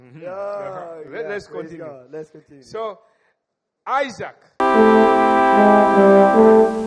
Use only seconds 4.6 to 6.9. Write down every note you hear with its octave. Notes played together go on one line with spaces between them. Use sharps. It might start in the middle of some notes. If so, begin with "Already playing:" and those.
Already playing: C4 E4 G4
A3
G#3
G3
A3